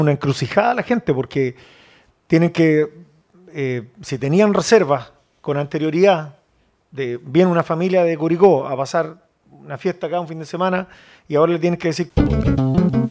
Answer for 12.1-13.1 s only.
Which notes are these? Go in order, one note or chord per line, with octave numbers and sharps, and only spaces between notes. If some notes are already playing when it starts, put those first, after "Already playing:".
D1 C2 D4
C#2 A3
F1 C2 F#3 C#4
C3
G2 F3 F#3 G#3
C3 A3 A#3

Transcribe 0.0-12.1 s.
una encrucijada la gente porque tienen que, eh, si tenían reservas con anterioridad, de viene una familia de Curicó a pasar una fiesta acá un fin de semana y ahora le tienes que decir